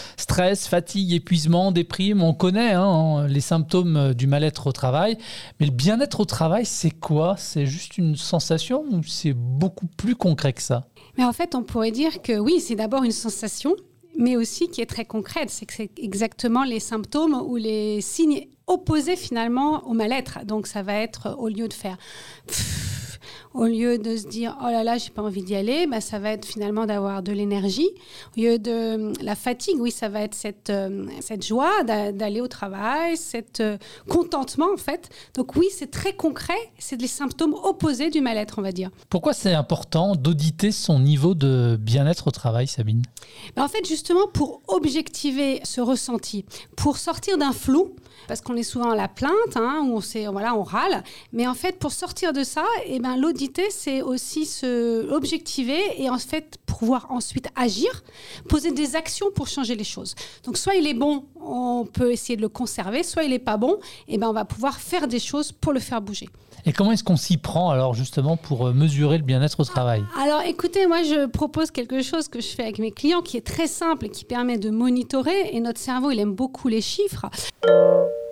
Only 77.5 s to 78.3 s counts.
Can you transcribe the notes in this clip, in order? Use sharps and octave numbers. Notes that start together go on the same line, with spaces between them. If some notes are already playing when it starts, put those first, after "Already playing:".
F3 A#4 B4 C#5 D5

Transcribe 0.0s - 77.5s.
Stress, fatigue, épuisement, déprime, on connaît hein, les symptômes du mal-être au travail. Mais le bien-être au travail, c'est quoi? C'est juste une sensation ou c'est beaucoup plus concret que ça? Mais en fait, on pourrait dire que oui, c'est d'abord une sensation, mais aussi qui est très concrète. C'est que c'est exactement les symptômes ou les signes opposés finalement au mal-être. Donc ça va être au lieu de faire au lieu de se dire oh là là j'ai pas envie d'y aller bah, ça va être finalement d'avoir de l'énergie. Au lieu de la fatigue oui ça va être cette euh, cette joie d'aller au travail cet euh, contentement en fait. Donc oui c'est très concret c'est les symptômes opposés du mal-être on va dire. Pourquoi c'est important d'auditer son niveau de bien-être au travail Sabine? Bah, en fait justement pour objectiver ce ressenti pour sortir d'un flou parce qu'on est souvent à la plainte hein, où on sait voilà on râle mais en fait pour sortir de ça et eh ben l'audit c'est aussi se objectiver et en fait pouvoir ensuite agir, poser des actions pour changer les choses. Donc soit il est bon, on peut essayer de le conserver, soit il est pas bon, et ben on va pouvoir faire des choses pour le faire bouger. Et comment est-ce qu'on s'y prend alors justement pour euh, mesurer le bien-être au travail? Alors écoutez, moi je propose quelque chose que je fais avec mes clients qui est très simple et qui permet de monitorer et notre cerveau il aime beaucoup les chiffres.